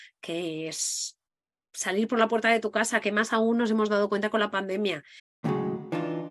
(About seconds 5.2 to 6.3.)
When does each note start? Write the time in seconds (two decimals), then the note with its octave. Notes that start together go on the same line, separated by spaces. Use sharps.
5.44 D#2 A2 C#3 F3 F#3 G#3
5.92 E3 D4 D#4 F4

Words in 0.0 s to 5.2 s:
Que es salir por la puerta de tu casa, que más aún nos hemos dado cuenta con la pandemia,